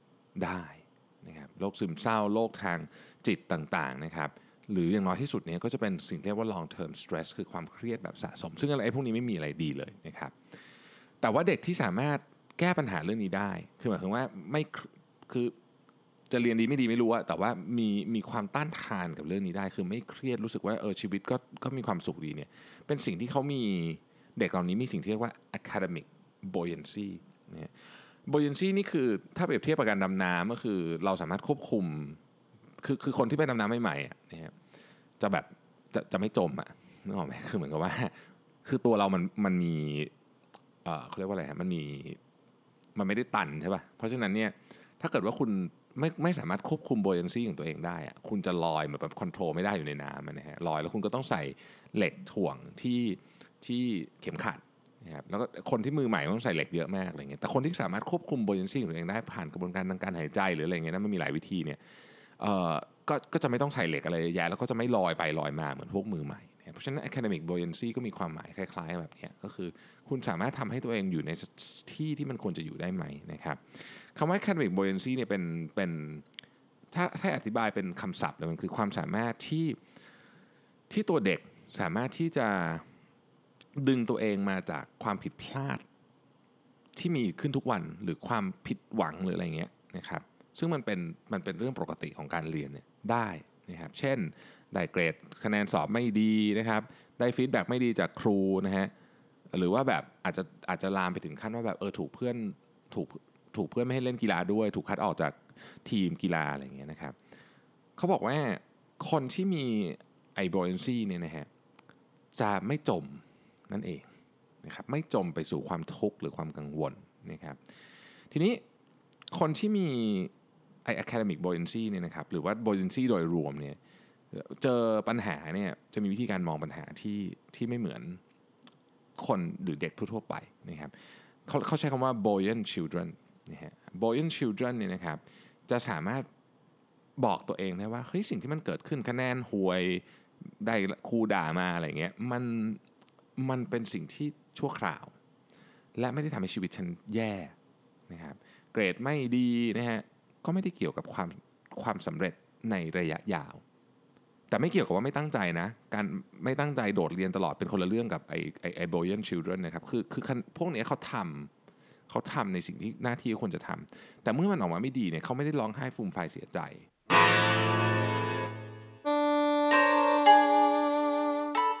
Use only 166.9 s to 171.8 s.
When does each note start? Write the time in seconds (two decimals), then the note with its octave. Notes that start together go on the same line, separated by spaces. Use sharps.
167.10 F2 A2 E3 G#3
169.06 D4
169.71 A#4 C5 C#5
170.26 G#4
171.55 A4 B5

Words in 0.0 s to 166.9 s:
ได้นะครับโรคซึมเศร้าโรคทางจิตต่างๆนะครับ หรืออย่างน้อยที่สุดเนี่ยก็จะเป็นสิ่งที่เรียกว่า long term stress คือความเครียดแบบสะสม ซึ่งอะไรพวกนี้ไม่มีอะไรดีเลยนะครับ แต่ว่าเด็กที่สามารถแก้ปัญหาเรื่องนี้ได้คือหมายถึงว่าไม่คือจะเรียนดีไม่ดีไม่รู้อะแต่ว่ามีมีความต้านทานกับเรื่องนี้ได้ คือไม่เครียดรู้สึกว่าเออชีวิตก็ก็มีความสุขดีเนี่ยเป็นสิ่งที่เขามี เด็กเหล่านี้มีสิ่งที่เรียกว่า academic buoyancy นะ buoyancy นี่คือถ้าเปรียบเทียบกับการดำน้ำก็คือเราสามารถควบคุม คือคือคนที่ไปดำน้ำใหม่ๆอะนะฮะจะแบบจะจะไม่จมอะนึกออกไหมคือเหมือนกับว่าคือตัวเรามันมันมีเออเขาเรียกว่าอะไรฮะมันมีมันไม่ได้ตันใช่ป่ะเพราะฉะนั้นเนี่ยถ้าเกิดว่าคุณไม่ไม่สามารถควบคุมโบยังซี่ของตัวเองได้อะคุณจะลอยแบบคอนโทรลไม่ได้อยู่ในน้ำนะฮะลอยแล้วคุณก็ต้องใส่เหล็กถ่วงที่ที่เข็มขัดนะครับแล้วก็คนที่มือใหม่ต้องใส่เหล็กเยอะมากอะไรเงี้ยแต่คนที่สามารถควบคุมโบยังซี่ของตัวเองได้ผ่านกระบวนการทางการหายใจหรืออะไรเงี้ยนะมันมีหลายวิธีเนี่ยก็ก็จะไม่ต้องใส่เหล็กอะไรเยอะแยะแล้วก็จะไม่ลอยไปลอยมาเหมือนพวกมือใหม่ เพราะฉะนั้น academic buoyancy ก็มีความหมายคล้าย ๆ แบบนี้ก็คือ คุณสามารถทำให้ตัวเองอยู่ในที่ที่มันควรจะอยู่ได้ไหมนะครับ คำว่า academic buoyancy เนี่ยเป็น เป็นถ้าถ้าอธิบายเป็นคำศัพท์เลยมันคือความสามารถที่ที่ตัวเด็กสามารถที่จะดึงตัวเองมาจากความผิดพลาดที่มีขึ้นทุกวันหรือความผิดหวังหรืออะไรเงี้ยนะครับซึ่งมันเป็นมันเป็นเรื่องปกติของการเรียนเนี่ยได้นะครับเช่นได้เกรดคะแนนสอบไม่ดีนะครับได้ฟีดแบ็กไม่ดีจากครูนะฮะหรือว่าแบบอาจจะอาจจะลามไปถึงขั้นว่าแบบเออถูกเพื่อนถูกถูกเพื่อนไม่ให้เล่นกีฬาด้วย ถูกคัดออกจากทีมกีฬาอะไรเงี้ยนะครับเขาบอกว่าคนที่มีไอโบเอนซีเนี่ยนะฮะจะไม่จมนั่นเองนะครับไม่จมไปสู่ความทุกข์หรือความกังวลนะครับทีนี้คนที่มี ไอ academic buoyancy เนี่ยนะครับหรือว่า buoyancy โดยรวมเนี่ย เจอปัญหาเนี่ยจะมีวิธีการมองปัญหาที่ที่ไม่เหมือนคนหรือเด็กทั่วๆไปนะครับ เขาเขาใช้คำว่า buoyant children นะฮะ buoyant children เนี่ยนะครับ จะสามารถบอกตัวเองได้ว่าเฮ้ยสิ่งที่มันเกิดขึ้นคะแนนห่วยได้ครูด่ามาอะไรเงี้ยมันมันเป็นสิ่งที่ชั่วคราวและไม่ได้ทำให้ชีวิตฉันแย่นะครับเกรดไม่ดีนะฮะก็ไม่ได้เกี่ยวกับความความสำเร็จในระยะยาวแต่ไม่เกี่ยวกับว่าไม่ตั้งใจนะ การ ไม่ตั้งใจโดดเรียนตลอดเป็นคนละเรื่องกับไอ้ไอ้ไอ้ Boyan Children นะครับคือคือ พวกนี้เขาทำเขาทำในสิ่งที่หน้าที่ควรจะทำแต่เมื่อมันออกมาไม่ดีเนี่ยเขาไม่ได้ร้องไห้ฟูมไฟเสียใจ